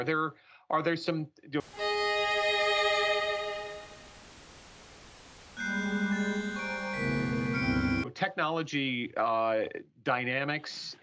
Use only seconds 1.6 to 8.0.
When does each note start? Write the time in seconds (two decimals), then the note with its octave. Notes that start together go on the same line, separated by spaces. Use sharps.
1.77 G#4 D#5
5.57 G3 G#3 A#3 B5 F#6 G6 C7
6.11 G6 A6
6.56 G3 C5 G#5 A#5 C#6 D7
6.94 F#1 B1 E3 A3 B3 A#4 B6
7.54 G1 C#2 B3 C4 E4 F6 C#7 D7